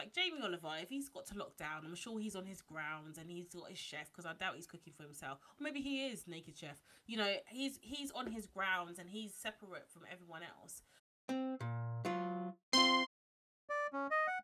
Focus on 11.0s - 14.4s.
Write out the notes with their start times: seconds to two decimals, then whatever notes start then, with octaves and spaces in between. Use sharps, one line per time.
11.29 C4
11.61 A#2
12.05 F#3 F4
12.73 C4 F4 C6
13.70 D5
13.93 C#4
14.11 D#5
14.27 F#5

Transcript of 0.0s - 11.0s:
Like Jamie Oliver, if he's got to lock down, I'm sure he's on his grounds and he's got his chef because I doubt he's cooking for himself. Or maybe he is naked chef. You know, he's he's on his grounds and he's separate from everyone else.